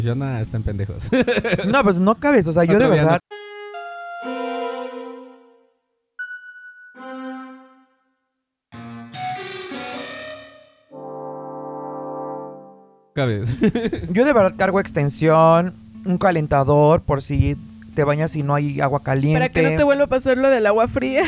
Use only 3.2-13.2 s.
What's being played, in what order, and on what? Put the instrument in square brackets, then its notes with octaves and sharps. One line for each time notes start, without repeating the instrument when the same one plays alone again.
[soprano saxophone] G#4
F5
[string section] C4 A#4 B4
[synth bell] F#6
[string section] C4
[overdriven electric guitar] A#2
C2 F#5
F#4 G4
B3 C#4
D5 D#5
[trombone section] D3 G3 C4 D4 E4 A4